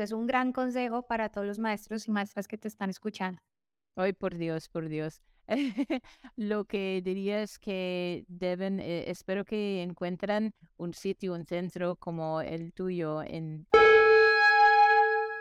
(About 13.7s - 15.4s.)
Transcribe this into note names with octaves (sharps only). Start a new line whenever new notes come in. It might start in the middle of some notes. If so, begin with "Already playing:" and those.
A4 G#5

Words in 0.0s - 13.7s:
es un gran consejo para todos los maestros y maestras que te están escuchando. Ay, por Dios, por Dios. Lo que diría es que deben, eh, espero que encuentren un sitio, un centro como el tuyo en,